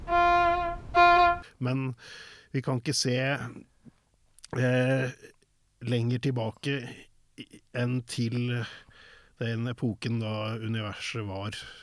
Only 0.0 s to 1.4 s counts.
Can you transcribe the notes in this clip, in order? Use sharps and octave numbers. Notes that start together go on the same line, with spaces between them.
F4
F4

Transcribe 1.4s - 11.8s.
Men vi kan ikke se eh, lenger tilbake enn til den epoken da universet var